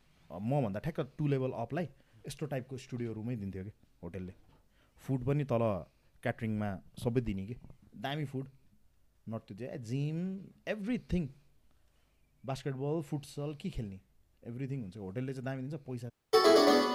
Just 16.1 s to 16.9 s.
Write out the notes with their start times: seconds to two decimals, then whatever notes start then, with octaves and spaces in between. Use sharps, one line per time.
16.33 F#4 A4
16.44 E4 G#4
16.56 D4 F#4
16.67 B3 D4